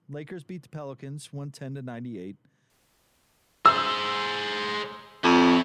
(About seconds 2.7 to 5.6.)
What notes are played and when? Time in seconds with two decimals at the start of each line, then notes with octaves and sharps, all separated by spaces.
3.66 G#4 C5 E6
5.24 F2 E4 C#5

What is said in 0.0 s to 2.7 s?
Lakers beat the Pelicans, one ten to ninety eight.